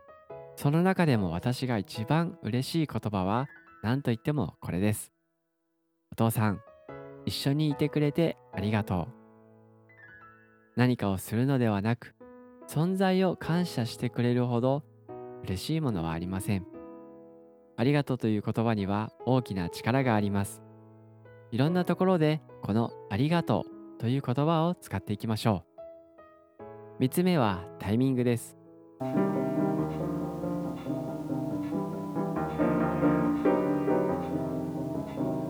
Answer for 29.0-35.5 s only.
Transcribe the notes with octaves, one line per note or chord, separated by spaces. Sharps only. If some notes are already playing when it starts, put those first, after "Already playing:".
Already playing: C3
D#3 G3
C3
D#3 G3
D#2
D3 F3
D#2
D3 F3
C2
C3 D#3
C2
C3 D#3
G2
E3 G3
G2
E3 G3
D#2
D3 F3 A#3 D#4
D#2
D3 F3 A#3 D#4
D3
F#3 B3 D#4 G4
D3
F#3 B3 D#4 G4
F2
C3 D#3
F2
C3 D#3
C#2
C3 D#3 F#3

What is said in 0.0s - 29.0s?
その中でも私が一番嬉しい言葉は何と言ってもこれです。お父さん一緒にいてくれてありがとう。何かをするのではなく存在を感謝してくれるほど嬉しいものはありません。ありがとうという言葉には大きな力があります。いろんなところでこのありがとうという言葉を使っていきましょう。3つ目はタイミングです。